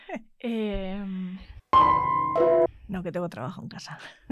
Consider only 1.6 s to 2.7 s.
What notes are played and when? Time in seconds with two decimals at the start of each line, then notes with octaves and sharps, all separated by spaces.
1.73 C6
1.81 B5
2.36 F4 B4 E5